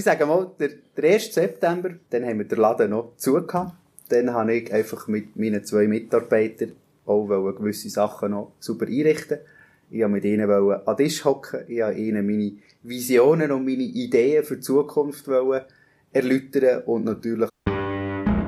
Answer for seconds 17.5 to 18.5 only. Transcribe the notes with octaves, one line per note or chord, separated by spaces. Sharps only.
G2
D#1 A#1 G#3